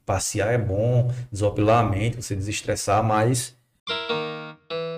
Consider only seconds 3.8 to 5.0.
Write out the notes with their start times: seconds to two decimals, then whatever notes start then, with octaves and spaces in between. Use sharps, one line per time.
3.87 E4 A#4 C6 D6
4.09 D#3 A#3
4.71 E3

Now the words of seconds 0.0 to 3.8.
Passear é bom, desopilar a mente, você desestressar, mas